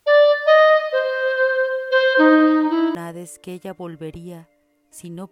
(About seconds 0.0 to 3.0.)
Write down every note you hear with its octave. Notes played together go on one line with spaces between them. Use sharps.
D5
D#5
C5
C5
D#4
E4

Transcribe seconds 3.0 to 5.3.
Hades que ella volvería si no